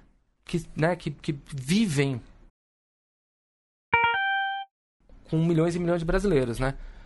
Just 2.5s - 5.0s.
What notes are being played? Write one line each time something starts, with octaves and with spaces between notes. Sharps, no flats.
A#4
A#4
G5